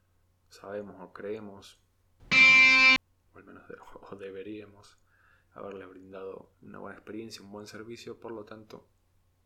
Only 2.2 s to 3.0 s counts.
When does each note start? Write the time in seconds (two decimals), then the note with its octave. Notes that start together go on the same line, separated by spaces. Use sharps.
2.33 C4